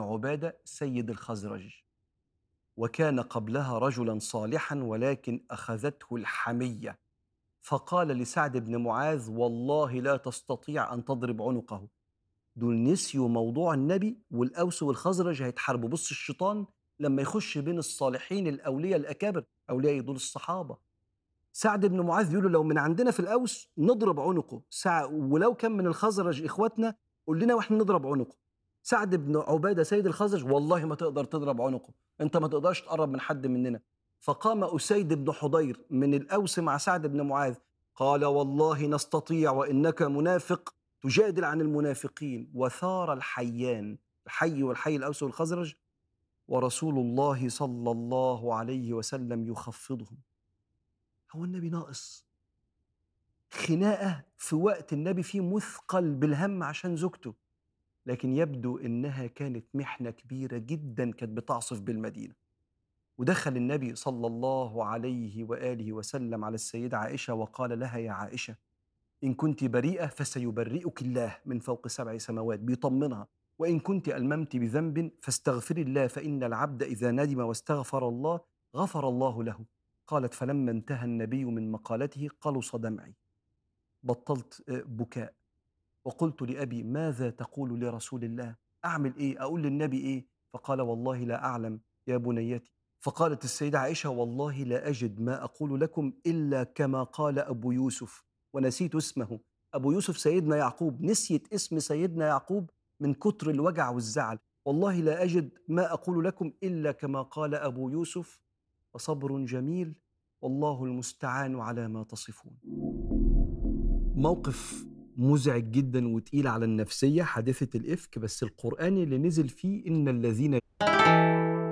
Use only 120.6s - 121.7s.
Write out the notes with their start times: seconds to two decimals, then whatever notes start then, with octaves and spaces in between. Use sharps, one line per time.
120.81 G#3
120.87 E4
120.93 G4
120.99 A4
121.05 E3